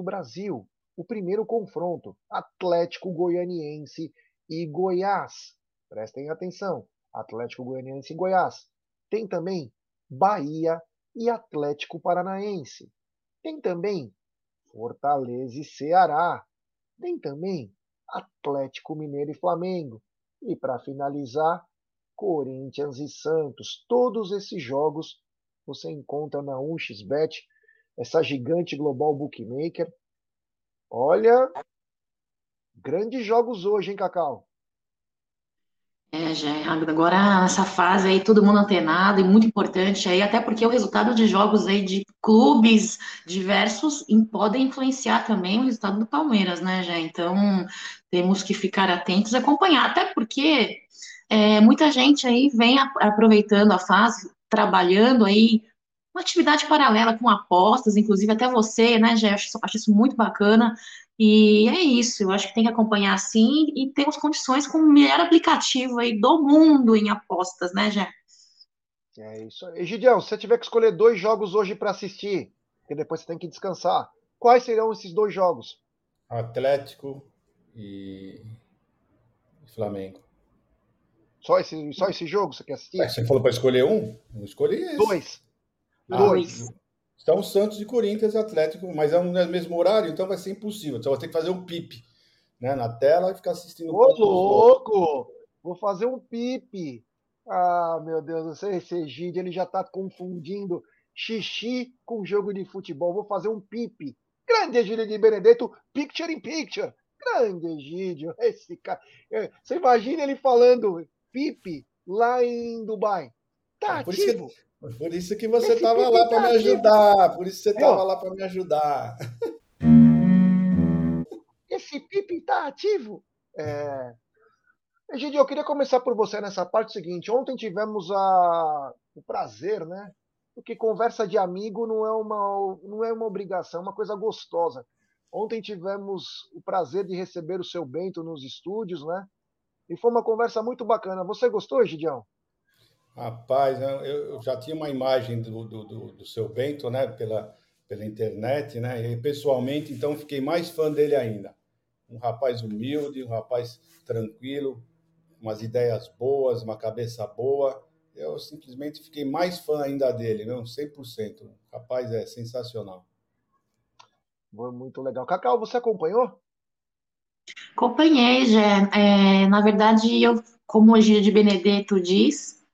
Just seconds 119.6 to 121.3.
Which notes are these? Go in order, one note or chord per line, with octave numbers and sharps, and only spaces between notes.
D#2 A#3
F#3
E2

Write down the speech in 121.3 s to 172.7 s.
Esse pipe está ativo. É... Egidio, eu queria começar por você nessa parte seguinte. Ontem tivemos a... o prazer, né? Porque conversa de amigo não é uma, não é uma obrigação, é uma coisa gostosa. Ontem tivemos o prazer de receber o seu Bento nos estúdios, né? E foi uma conversa muito bacana. Você gostou, Gidião? Rapaz, eu já tinha uma imagem do, do, do, do seu Bento, né? Pela, pela internet, né? E pessoalmente, então, fiquei mais fã dele ainda. Um rapaz humilde, um rapaz tranquilo, umas ideias boas, uma cabeça boa. Eu simplesmente fiquei mais fã ainda dele, não? 100%. O rapaz é sensacional. Foi muito legal. Cacau, você acompanhou? Acompanhei, já. É, na verdade, eu, como o Gil de Benedetto diz,